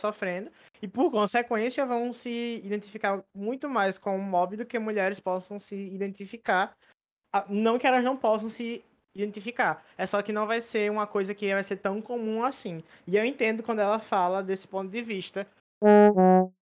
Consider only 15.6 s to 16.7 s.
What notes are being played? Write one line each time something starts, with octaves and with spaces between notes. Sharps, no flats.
G#3
F#3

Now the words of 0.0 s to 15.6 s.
sofrendo. E por consequência vão se identificar muito mais com o mob do que mulheres possam se identificar. Não que elas não possam se identificar. É só que não vai ser uma coisa que vai ser tão comum assim. E eu entendo quando ela fala desse ponto de vista,